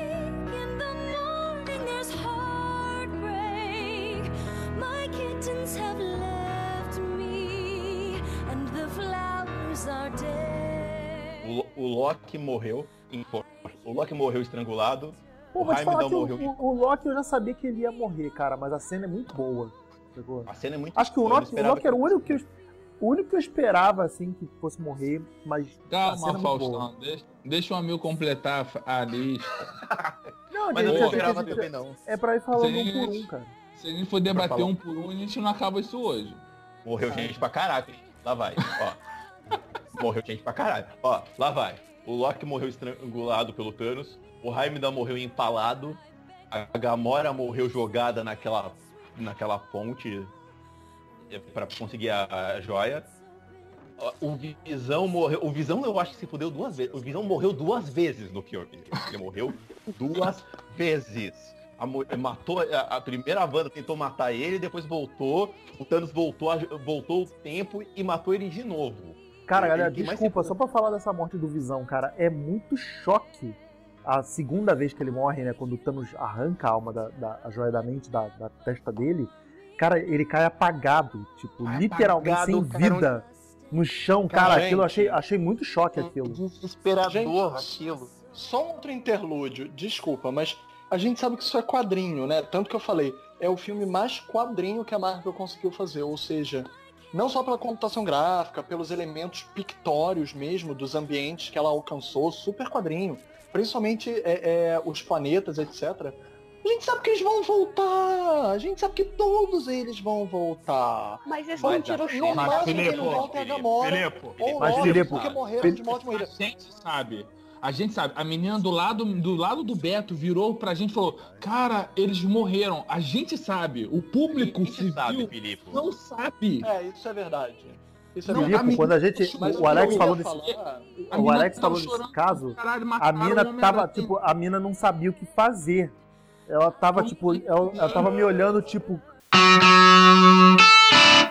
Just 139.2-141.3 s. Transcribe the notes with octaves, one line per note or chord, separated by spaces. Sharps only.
F#3
F#3
A4
D4 E4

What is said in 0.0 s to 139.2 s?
in the morning, there's heartbreak. My kittens have left me, and the flowers are dead. O, o Loki morreu. em- O Loki morreu estrangulado. Pô, O Raimundão que o, morreu. o, Loki eu já sabia que ele ia morrer, cara, mas a cena é muito boa. Sacou? A cena é muito Acho que o Loki, o Loki era o único que eu, o único que eu esperava, assim, que fosse morrer, mas. a cena é Calma, muito boa. Faustão. Deixa, deixa o amigo completar a lista. Não, Mas gente, eu não é- esperava é- também, não. É pra ir falando um Gente. por um, cara. Se a gente for debater um por um, a gente não acaba isso hoje. Morreu gente pra caraca, hein? Lá vai, ó. morreu gente pra caralho. Ó, lá vai. O Loki morreu estrangulado pelo Thanos. O Heimdall morreu empalado. A Gamora morreu jogada naquela, naquela ponte é, pra conseguir a, a joia. O Visão morreu. O Visão eu acho que se fudeu duas vezes. O Visão morreu duas vezes no filme. Ele morreu duas vezes. A, matou a, a primeira Wanda tentou matar ele, depois voltou. O Thanos voltou, voltou o tempo e matou ele de novo. Cara, galera, mais desculpa, só pra falar dessa morte do Visão, cara, é muito choque a segunda vez que ele morre, né? Quando o Thanos arranca a alma da, da a joia da mente da, da testa dele, cara, ele cai apagado, tipo, Cai literalmente apagado, sem cara, vida no chão, Cara, cara, aquilo eu gente. achei, achei muito choque aquilo. Desesperador Gente, aquilo. Só um outro interlúdio, desculpa, mas a gente sabe que isso é quadrinho, né? Tanto que eu falei, é o filme mais quadrinho que a Marvel conseguiu fazer, ou seja, não só pela computação gráfica, pelos elementos pictórios mesmo, dos ambientes que ela alcançou, super quadrinho. Principalmente é, é, os planetas, etc. A gente sabe que eles vão voltar. A gente sabe que todos eles vão voltar. Mas eles não dar tiram o chão. No máximo quem Filipe, é a Gamora. Filipe, Ou Mas, Loki, Filipe, porque morreram Filipe- de morte A morrida. gente sabe. A gente sabe. A menina do lado do lado do Beto virou pra gente e falou: Cara, eles morreram. A gente sabe. O público civil sabe, Filipe. não sabe. É, isso é verdade. Isso é Não, verdade. Filipe, quando a gente. Mas o Alex falou desse. falar- O Alex falou desse caso. Caralho, A mina tava, tipo, a mina não sabia o que fazer. Ela tava, tipo, ela, ela tava me olhando, tipo,